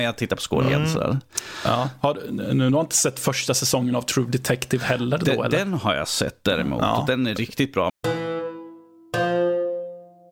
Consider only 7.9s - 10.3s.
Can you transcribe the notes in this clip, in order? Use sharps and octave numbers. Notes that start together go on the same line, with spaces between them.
E3
F3